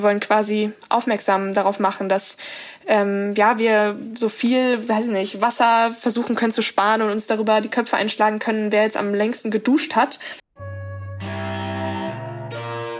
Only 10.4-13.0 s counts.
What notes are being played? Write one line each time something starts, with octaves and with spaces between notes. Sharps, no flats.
G2 C#5
G3 E4 E5 A#5
C#2 A#2
A#4 D5